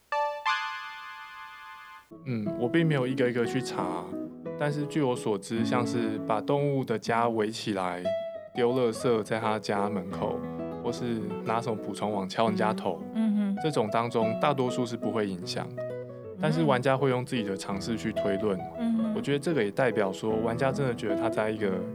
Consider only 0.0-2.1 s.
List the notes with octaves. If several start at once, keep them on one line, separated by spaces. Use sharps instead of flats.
D5 A5
A5 C6 D6 D#6 F#6 G#6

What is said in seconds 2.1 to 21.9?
嗯，我并没有一个一个去查，但是据我所知，像是把动物的家围起来，丢垃圾在他家门口，或是拿什么捕虫网敲人家头，嗯哼，这种当中大多数是不会影响，但是玩家会用自己的尝试去推论。嗯，我觉得这个也代表说，玩家真的觉得他在一个